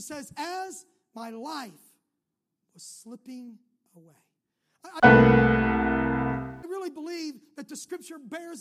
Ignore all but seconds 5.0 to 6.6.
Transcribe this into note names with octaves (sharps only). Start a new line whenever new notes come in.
C2 A3 A#3 B4 F#5 F#6